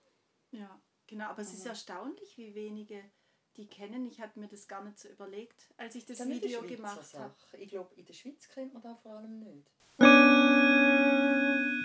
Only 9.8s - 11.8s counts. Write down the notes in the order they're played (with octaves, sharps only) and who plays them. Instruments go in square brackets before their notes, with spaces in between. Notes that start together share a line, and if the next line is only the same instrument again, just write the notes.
[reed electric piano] B3 D4 D6 [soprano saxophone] C#4 [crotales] F#6 G#6 D#7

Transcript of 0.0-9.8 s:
Ja, genau. Aber es ist erstaunlich, wie wenige die kennen. Ich hatte mir das gar nicht so überlegt, als ich das Dann Video gemacht habe. Ich glaube, in der Schweiz kennt man das vor allem nicht.